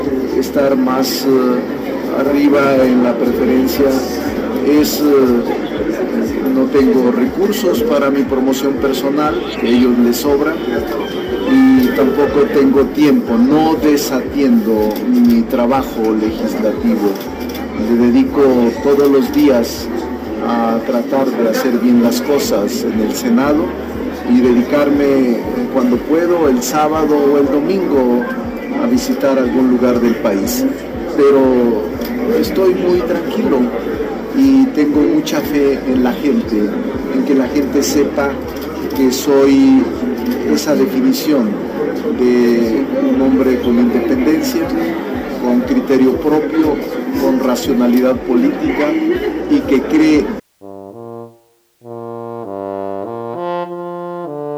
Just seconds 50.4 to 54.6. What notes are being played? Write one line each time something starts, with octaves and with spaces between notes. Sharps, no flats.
G2
A#2
A#2
G2
A#2
F3
F3
D3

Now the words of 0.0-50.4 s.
estar más eh, arriba en la preferencia es eh, no tengo recursos para mi promoción personal, que ellos les sobran, y tampoco tengo tiempo, no desatiendo mi trabajo legislativo. Le dedico todos los días a tratar de hacer bien las cosas en el Senado y dedicarme cuando puedo el sábado o el domingo a visitar algún lugar del país. Pero estoy muy tranquilo y tengo mucha fe en la gente, en que la gente sepa que soy esa definición de un hombre con independencia, con criterio propio, con racionalidad política y que cree